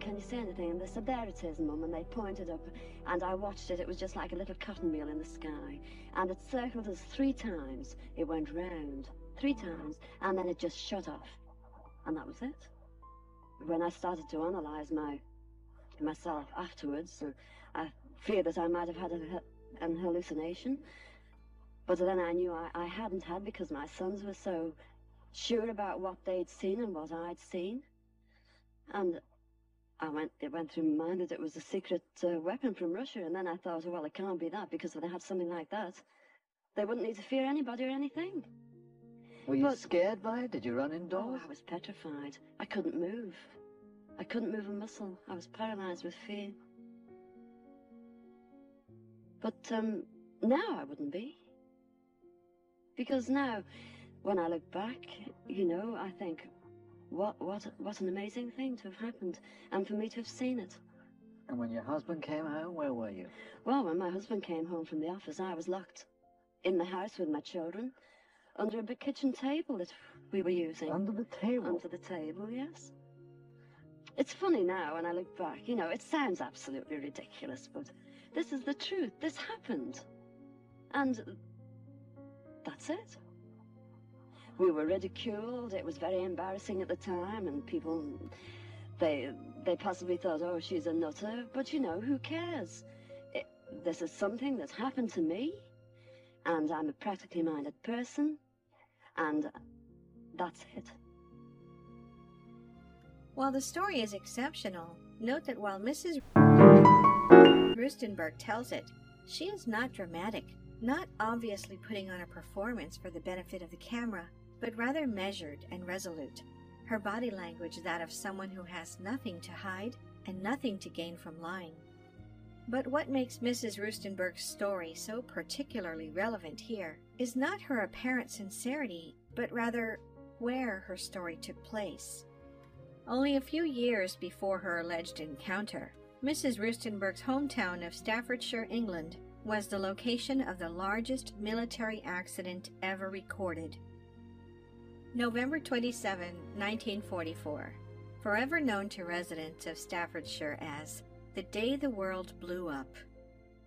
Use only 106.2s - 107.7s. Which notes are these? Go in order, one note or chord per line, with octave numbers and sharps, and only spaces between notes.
A2 D3
D#3 F3 G3 G#3
B5
C#6
F3 A#3 C#4 E4 F#4 G#4
F7